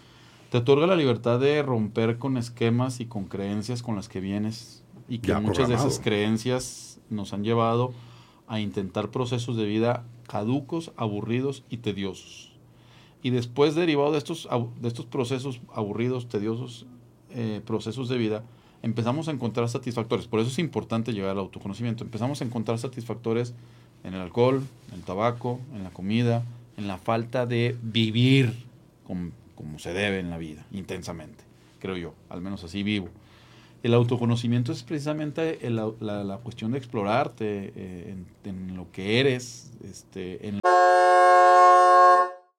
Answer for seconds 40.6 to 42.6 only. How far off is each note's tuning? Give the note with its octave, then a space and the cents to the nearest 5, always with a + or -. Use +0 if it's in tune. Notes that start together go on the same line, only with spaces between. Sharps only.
F#4 -40 A4 +0 C#5 -40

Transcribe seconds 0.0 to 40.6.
Te otorga la libertad de romper con esquemas y con creencias con las que vienes y que muchas de esas creencias nos han llevado a intentar procesos de vida caducos, aburridos y tediosos. Y después, derivado de estos, de estos procesos aburridos, tediosos, eh, procesos de vida, empezamos a encontrar satisfactores. Por eso es importante llegar al autoconocimiento. Empezamos a encontrar satisfactores en el alcohol, en el tabaco, en la comida, en la falta de vivir como, se debe en la vida, intensamente, creo yo, al menos así vivo. El autoconocimiento es precisamente la, cuestión de explorarte eh, en, lo que eres, este, en